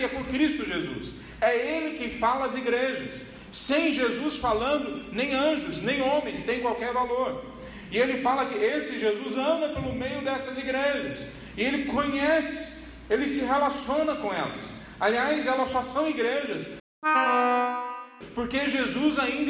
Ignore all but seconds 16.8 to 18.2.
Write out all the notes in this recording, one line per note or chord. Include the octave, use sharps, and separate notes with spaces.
D#4
C4
B3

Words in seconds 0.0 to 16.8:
é por Cristo Jesus. É Ele que fala às igrejas. Sem Jesus falando, nem anjos, nem homens têm qualquer valor. E ele fala que esse Jesus anda pelo meio dessas igrejas, e ele conhece, ele se relaciona com elas. Aliás, elas só são igrejas